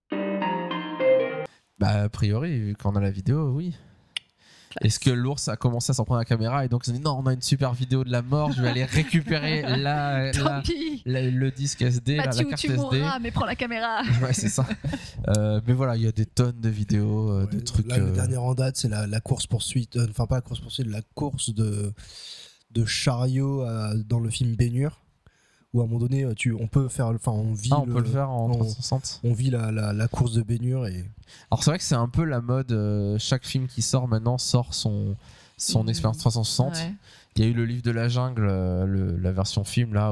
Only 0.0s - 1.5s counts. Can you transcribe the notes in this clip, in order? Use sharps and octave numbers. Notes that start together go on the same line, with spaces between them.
G3 D#4
F3 A#5
D#4 C6
C3 C5
A#4
D#3